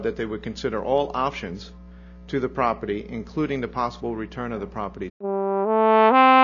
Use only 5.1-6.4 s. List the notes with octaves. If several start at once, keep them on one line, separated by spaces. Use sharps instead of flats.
G3
A3
C4